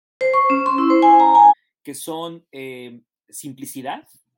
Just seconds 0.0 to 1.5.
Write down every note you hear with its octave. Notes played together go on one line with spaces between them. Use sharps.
C5
C#6
C#4
C6
E4
C5
G#5
A#5
G#5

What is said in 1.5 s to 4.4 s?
que son eh, simplicidad,